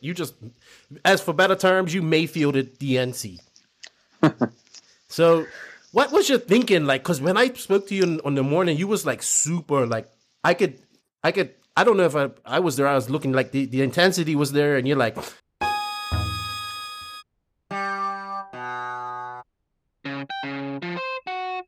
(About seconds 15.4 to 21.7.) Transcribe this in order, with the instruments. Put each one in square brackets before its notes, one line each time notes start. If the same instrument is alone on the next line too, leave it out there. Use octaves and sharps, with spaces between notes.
[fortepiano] G#5 [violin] D#6 G#6
[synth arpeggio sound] E2 G#2
[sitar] G3
B2
[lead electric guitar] C#3
G5
C#3
F3
C5
F#4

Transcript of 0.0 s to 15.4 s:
You just, as for better terms, you Maifielded DNC. so, what was your thinking like? Because when I spoke to you in, on the morning, you was like super like I could, I could I don't know if I I was there. I was looking like the the intensity was there, and you're like,